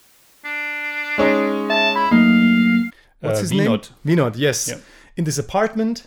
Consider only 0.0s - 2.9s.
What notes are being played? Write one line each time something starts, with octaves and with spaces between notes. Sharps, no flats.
D4
G#3 C#4 D#4
E5 A5
E4 B5
F#3 A3 A#3 D#4 F5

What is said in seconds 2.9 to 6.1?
what's Uh, his Vinod. name? Vinod. Yes. Yeah. In this apartment.